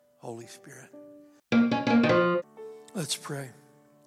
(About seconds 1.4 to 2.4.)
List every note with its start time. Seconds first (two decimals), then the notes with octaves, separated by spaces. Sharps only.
1.52 A#3
1.71 C#4
1.87 C#4
1.90 A#3
2.03 D#3
2.09 F3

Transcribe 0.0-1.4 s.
Holy Spirit.